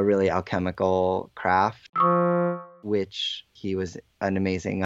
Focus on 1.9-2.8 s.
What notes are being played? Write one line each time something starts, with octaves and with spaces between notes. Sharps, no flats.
F3 C#6 D#6 E6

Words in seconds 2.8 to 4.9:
which he was an amazing